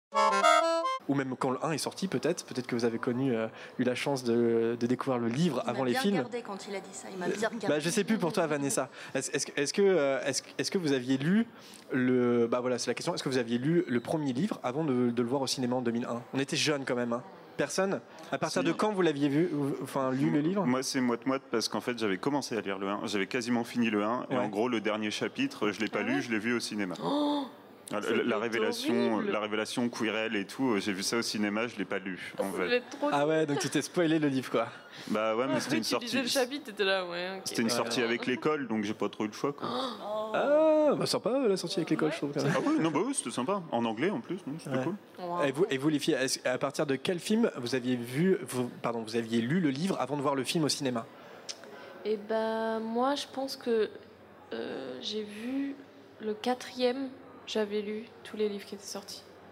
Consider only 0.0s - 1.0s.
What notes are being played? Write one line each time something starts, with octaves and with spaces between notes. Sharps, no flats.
G#3 A4 C#5
G3 C5
D#4 E5 F5
E4
C5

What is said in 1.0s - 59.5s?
ou même quand le 1 est sorti, peut-être, peut-être que vous avez connu, euh, eu la chance de, de, découvrir le livre avant les films? regardé quand il a dit ça. Il m'a bien regardé. Bah, je sais plus pour toi, Vanessa. Est-ce, est-ce, est-ce que, euh, est-ce, est-ce que vous aviez lu le, bah voilà, c'est la question. Est-ce que vous aviez lu le premier livre avant de, de le voir au cinéma en 2001 On était jeunes quand même. Hein. Personne À partir de quand vous l'aviez vu, enfin lu le livre? Moi, c'est moite-moite parce qu'en fait, j'avais commencé à lire le 1. J'avais quasiment fini le 1. Et en gros, le dernier chapitre, je l'ai pas ah lu, je l'ai vu au cinéma. Oh ah, la, révélation, la révélation queerelle et tout, euh, j'ai vu ça au cinéma, je l'ai pas lu. En fait. Ah ouais, donc tu t'es spoilé le livre quoi. Bah ouais, mais c'était une sortie. le chapitre, là, ouais. C'était une sortie avec l'école, donc j'ai pas trop eu le choix quoi. Oh. Ah, bah sympa la sortie avec l'école, je trouve. Ah ouais, non bah ouais, c'était sympa. En anglais en plus, c'était cool. Et vous, et vous les filles, à partir de quel film vous aviez vu, vous, pardon, vous aviez lu le livre avant de voir le film au cinéma? Et eh bah moi, je pense que euh, j'ai vu le quatrième j'avais lu tous les livres qui étaient sortis.